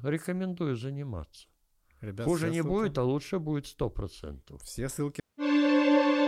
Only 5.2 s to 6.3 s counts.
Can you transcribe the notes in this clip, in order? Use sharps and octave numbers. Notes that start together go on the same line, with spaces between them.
D4 C5 C#5 A5